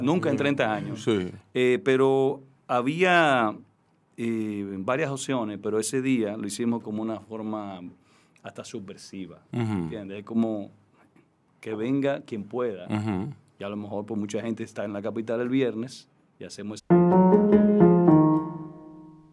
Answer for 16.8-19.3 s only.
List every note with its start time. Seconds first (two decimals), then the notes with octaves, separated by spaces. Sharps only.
16.90 F3
17.11 F#3
17.32 G#3
17.52 G#3
17.80 F3
18.08 D#3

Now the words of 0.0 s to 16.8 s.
Nunca en 30 años. Sí. Eh, pero había eh, varias opciones, pero ese día lo hicimos como una forma hasta subversiva. Ujú. ¿Entiendes? Es como que venga quien pueda. Y a lo mejor pues mucha gente está en la capital el viernes y hacemos